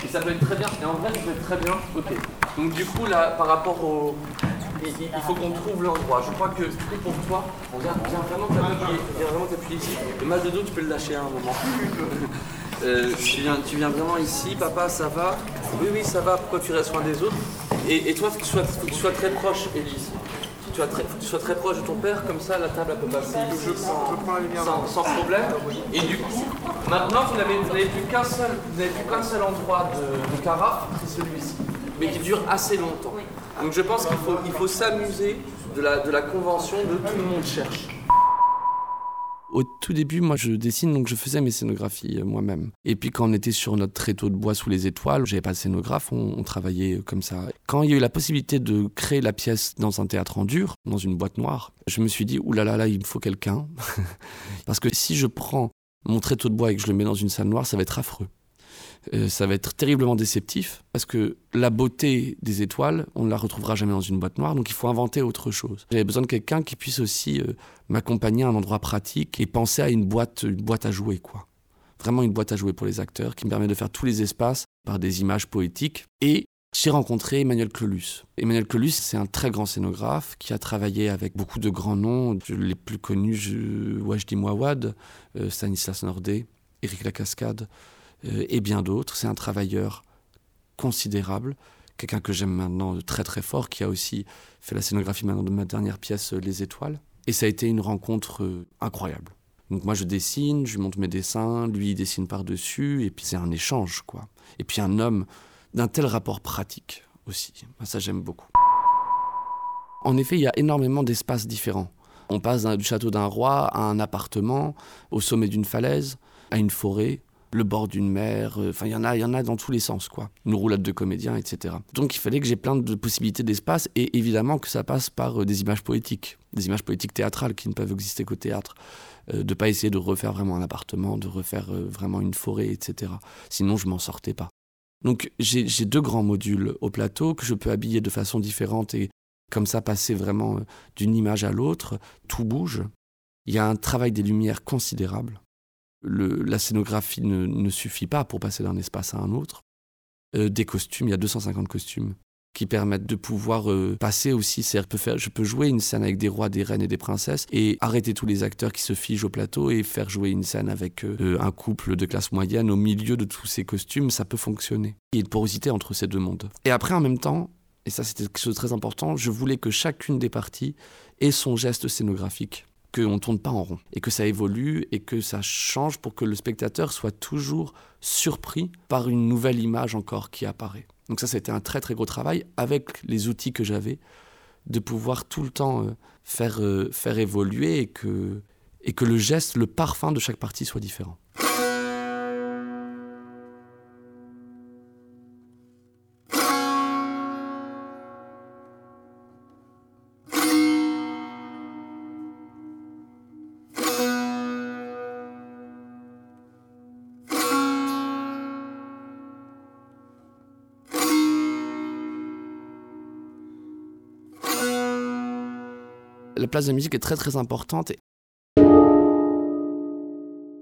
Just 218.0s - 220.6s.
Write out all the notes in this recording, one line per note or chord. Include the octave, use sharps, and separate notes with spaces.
D4 E4 F4 G#4 A4 D#5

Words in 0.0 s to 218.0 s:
Et ça peut être très bien. Et en vrai, ça peut être très bien. Ok. Donc du coup, là, par rapport au... Il, il faut qu'on trouve l'endroit. Je crois que pour toi, on vient, vient vraiment t'appuyer. Viens vraiment t'appuyer ici. Le mal de dos, tu peux le lâcher à un moment. euh, tu, viens, tu viens vraiment ici. Papa, ça va? Oui, oui, ça va. Pourquoi tu restes loin des autres? Et, et, toi, faut que tu sois, faut que tu sois très proche, Élise. Tu vas très, faut que tu sois très proche de ton père, comme ça la table elle peut passer ici sans, sans, sans, problème. Et du coup, maintenant vous n'avez plus qu'un seul, plus qu'un seul endroit de, de carafe, c'est celui-ci, mais qui dure assez longtemps. Donc je pense qu'il faut, il faut s'amuser de la, de la convention de tout le monde cherche. Au tout début, moi, je dessine, donc je faisais mes scénographies euh, moi-même. Et puis, quand on était sur notre tréteau de bois sous les étoiles, j'avais pas de scénographe, on, travaillait comme ça. Quand il y a eu la possibilité de créer la pièce dans un théâtre en dur, dans une boîte noire, je me suis dit, oulala, là, là, là, il me faut quelqu'un. Parce que si je prends mon tréteau de bois et que je le mets dans une salle noire, ça va être affreux. Euh, ça va être terriblement déceptif parce que la beauté des étoiles, on ne la retrouvera jamais dans une boîte noire, donc il faut inventer autre chose. J'avais besoin de quelqu'un qui puisse aussi euh, m'accompagner à un endroit pratique et penser à une boîte, une boîte à jouer, quoi. Vraiment une boîte à jouer pour les acteurs qui me permet de faire tous les espaces par des images poétiques. Et j'ai rencontré Emmanuel Clelus. Emmanuel Clelus, c'est un très grand scénographe qui a travaillé avec beaucoup de grands noms. Les plus connus. Wajdi Mouawad, euh, Stanislas Nordet, Éric Lacascade et bien d'autres. C'est un travailleur considérable, quelqu'un que j'aime maintenant très très fort, qui a aussi fait la scénographie maintenant de ma dernière pièce euh, Les Étoiles. Et ça a été une rencontre euh, incroyable. Donc moi je dessine, je lui montre mes dessins, lui il dessine par-dessus, et puis c'est un échange quoi. Et puis un homme d'un tel rapport pratique aussi. Ça j'aime beaucoup. En effet, il y a énormément d'espaces différents. On passe du château d'un roi à un appartement, au sommet d'une falaise, à une forêt, le bord d'une mer, enfin euh, il y en a, y en a dans tous les sens quoi. Une roulade de comédiens, etc. Donc il fallait que j'ai plein de possibilités d'espace et évidemment que ça passe par euh, des images poétiques, des images poétiques théâtrales qui ne peuvent exister qu'au théâtre. Euh, de pas essayer de refaire vraiment un appartement, de refaire euh, vraiment une forêt, etc. Sinon je m'en sortais pas. Donc j'ai deux grands modules au plateau que je peux habiller de façon différente et comme ça passer vraiment d'une image à l'autre, tout bouge. Il y a un travail des lumières considérable la scénographie ne, suffit pas pour passer d'un espace à un autre. Euh, des costumes, il y a 250 costumes qui permettent de pouvoir euh, passer aussi. Je peux, faire, je peux jouer une scène avec des rois, des reines et des princesses et arrêter tous les acteurs qui se figent au plateau et faire jouer une scène avec euh, un couple de classe moyenne au milieu de tous ces costumes. Ça peut fonctionner. Il y a une porosité entre ces deux mondes. Et après, en même temps, et ça c'était quelque chose de très important, je voulais que chacune des parties ait son geste scénographique qu'on ne tourne pas en rond et que ça évolue et que ça change pour que le spectateur soit toujours surpris par une nouvelle image encore qui apparaît. Donc ça, c'était un très très gros travail avec les outils que j'avais de pouvoir tout le temps euh, faire, euh, faire évoluer et que, et que le geste, le parfum de chaque partie soit différent. La place de la musique est très très importante.